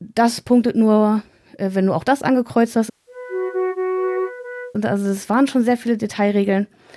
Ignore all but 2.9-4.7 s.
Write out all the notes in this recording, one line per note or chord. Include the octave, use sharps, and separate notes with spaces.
B4
F#4
F#4
F#4
B4
B4
B4